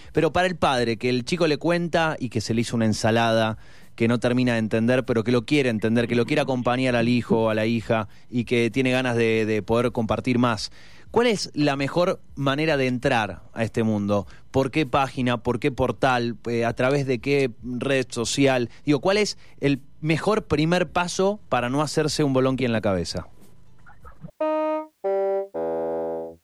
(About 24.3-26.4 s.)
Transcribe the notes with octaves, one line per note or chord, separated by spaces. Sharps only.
D#4
G3
E2